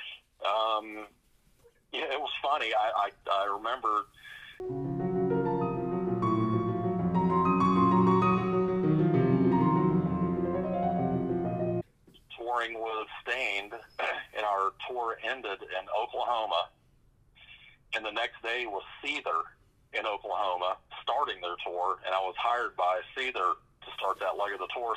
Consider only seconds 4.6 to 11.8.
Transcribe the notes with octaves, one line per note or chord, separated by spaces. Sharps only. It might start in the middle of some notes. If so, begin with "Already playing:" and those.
Already playing: F#4
C#3
F3
F#3 F#4
C#3 F#4
F3 A#4
F3 A5
C3 D#6
F3
F#3
A#2
A2 C#6
A2
F3
F3
F#3
F2
F#3 A#5
F#3 C6
F#2 D#6
F#2 C#6
A#2 C6
F#3 A#5
F#3 C#6
F#3 D#6
F#3
F#3
F#3
D#3
F3
C3
F#2
F3
A#5
D#3 C6
F#3
F2
F2
F3
F3
C5
F#3 C#5
F#3 D#5
F5
F2 F#5
C3
F3
F3
A#2 D#5
F3 D#5